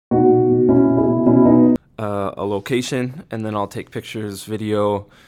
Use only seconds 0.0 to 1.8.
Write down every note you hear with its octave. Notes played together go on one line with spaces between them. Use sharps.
B2 D#4 F#4
B2
B2
B2 C#4 E4
B2
E4 G#4
B2
B2 C#4 E4
B2 B3 D#4